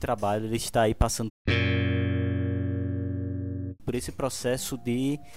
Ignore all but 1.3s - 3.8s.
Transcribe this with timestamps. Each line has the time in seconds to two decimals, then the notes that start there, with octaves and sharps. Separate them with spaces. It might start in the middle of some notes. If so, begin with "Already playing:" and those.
1.48 F#2 A#2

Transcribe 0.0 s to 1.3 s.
trabalho ele está aí passando